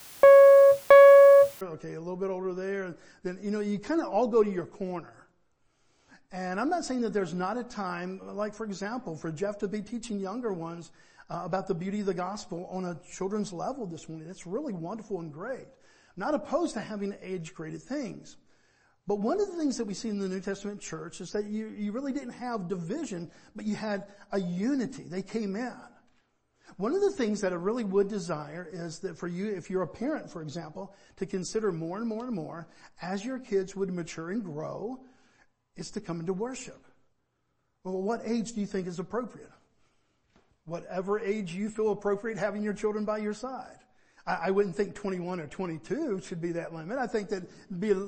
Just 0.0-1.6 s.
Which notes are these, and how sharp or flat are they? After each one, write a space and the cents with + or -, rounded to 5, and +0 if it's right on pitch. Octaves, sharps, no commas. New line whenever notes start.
C#5 +0
C#5 +15